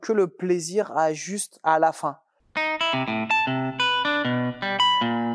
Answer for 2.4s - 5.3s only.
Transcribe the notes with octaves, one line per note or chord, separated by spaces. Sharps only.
D#4
E4
C3
A2
A5
C3
B4
D4
B2
G3
B5
A#2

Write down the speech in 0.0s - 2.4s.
que le plaisir à juste à la fin.